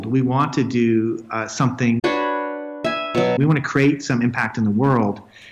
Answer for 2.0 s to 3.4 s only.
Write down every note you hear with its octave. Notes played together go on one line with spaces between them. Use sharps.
D4 F#4 B4 C#5
E5 G#5
B2 F#3